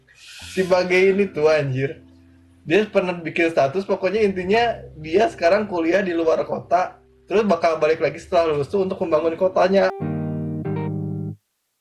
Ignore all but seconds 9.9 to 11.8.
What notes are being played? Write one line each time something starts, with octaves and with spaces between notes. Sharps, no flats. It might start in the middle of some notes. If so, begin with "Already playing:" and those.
Already playing: G4
G2 D#3 A#3 D#4
G#2 D#3 G3 G4
A#4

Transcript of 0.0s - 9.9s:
Si Bage ini tuh anjir. dia pernah bikin status pokoknya intinya dia sekarang kuliah di luar kota terus bakal balik lagi setelah lulus tuh untuk membangun kotanya.